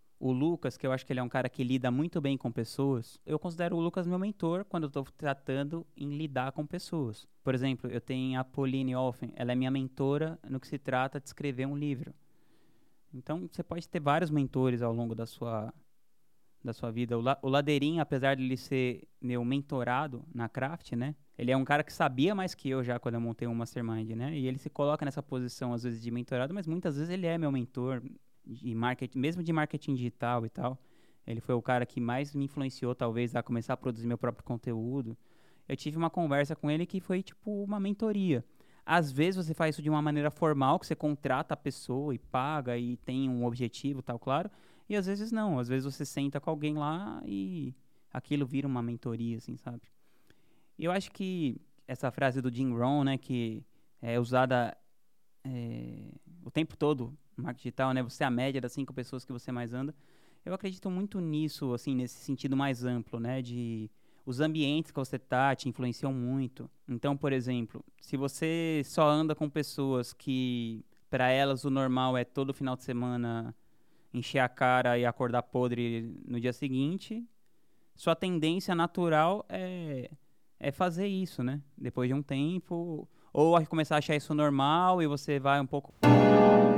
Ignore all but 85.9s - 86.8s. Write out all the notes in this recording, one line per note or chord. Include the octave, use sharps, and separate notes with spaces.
B2 G3 G#3 A#3 D4 D#4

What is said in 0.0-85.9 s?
o Lucas, que eu acho que ele é um cara que lida muito bem com pessoas, eu considero o Lucas meu mentor quando eu estou tratando em lidar com pessoas. Por exemplo, eu tenho a Pauline Olfen, ela é minha mentora no que se trata de escrever um livro. Então, você pode ter vários mentores ao longo da sua, da sua vida. O, La, o Ladeirinho, apesar de ele ser meu mentorado na craft, né? Ele é um cara que sabia mais que eu já quando eu montei um mastermind, né? E ele se coloca nessa posição, às vezes, de mentorado, mas muitas vezes ele é meu mentor de marketing, mesmo de marketing digital e tal. Ele foi o cara que mais me influenciou, talvez, a começar a produzir meu próprio conteúdo. Eu tive uma conversa com ele que foi tipo uma mentoria. Às vezes você faz isso de uma maneira formal, que você contrata a pessoa e paga e tem um objetivo, tal, claro. E às vezes não. Às vezes você senta com alguém lá e aquilo vira uma mentoria, assim, sabe? Eu acho que essa frase do Jim Rohn, né, que é usada é, o tempo todo marketing digital, né? Você é a média das cinco pessoas que você mais anda. Eu acredito muito nisso, assim, nesse sentido mais amplo, né? De os ambientes que você tá te influenciam muito. Então, por exemplo, se você só anda com pessoas que para elas o normal é todo final de semana encher a cara e acordar podre no dia seguinte, sua tendência natural é é fazer isso, né? Depois de um tempo, ou começar a achar isso normal e você vai um pouco